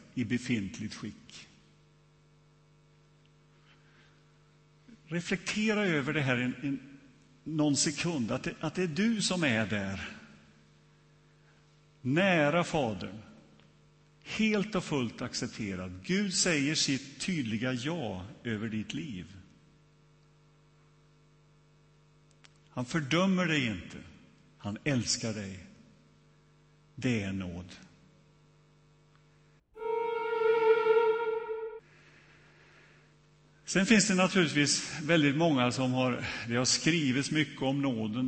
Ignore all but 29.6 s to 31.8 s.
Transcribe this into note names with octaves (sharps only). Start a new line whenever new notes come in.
A4 A#4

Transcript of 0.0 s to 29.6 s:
i befintligt skick. Reflektera över det här en, en, någon sekund, att det, att det är du som är där. Nära Fadern, helt och fullt accepterad. Gud säger sitt tydliga ja över ditt liv. Han fördömer dig inte. Han älskar dig. Det är nåd.